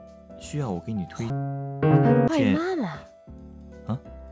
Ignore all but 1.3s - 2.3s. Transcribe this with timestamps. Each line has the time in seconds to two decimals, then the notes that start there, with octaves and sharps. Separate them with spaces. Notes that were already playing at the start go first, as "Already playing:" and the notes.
Already playing: C#3
1.83 D#3
1.91 C#3
2.05 A#3
2.09 B3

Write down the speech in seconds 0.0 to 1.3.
需要我给你推荐？